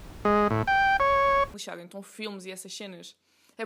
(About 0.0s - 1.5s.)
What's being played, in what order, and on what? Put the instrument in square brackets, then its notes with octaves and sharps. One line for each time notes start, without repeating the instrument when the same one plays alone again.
[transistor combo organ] G#3
A2
G5
C#5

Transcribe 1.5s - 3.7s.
lixado. Então, filmes e essas cenas é